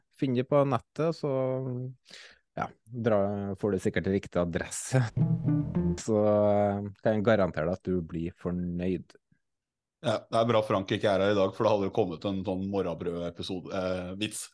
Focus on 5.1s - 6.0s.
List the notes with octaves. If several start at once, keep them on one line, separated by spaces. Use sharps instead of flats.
B2 D#3 E3
B2 D#3 D4
E1
E2 F3